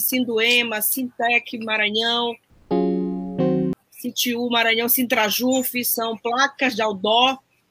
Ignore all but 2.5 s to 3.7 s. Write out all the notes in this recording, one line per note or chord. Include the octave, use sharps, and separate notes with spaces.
F#3 C#4 F4 G#4
D#3 F#3 C4 F#4 C5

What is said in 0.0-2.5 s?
Sinduema, Sintec Maranhão,